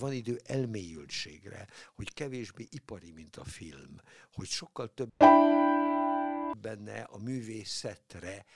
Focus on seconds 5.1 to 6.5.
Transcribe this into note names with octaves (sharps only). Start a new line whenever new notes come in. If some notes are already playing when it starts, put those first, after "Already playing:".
D4 E4 G5 B5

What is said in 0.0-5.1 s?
van idő elmélyültségre, hogy kevésbé ipari, mint a film, hogy sokkal több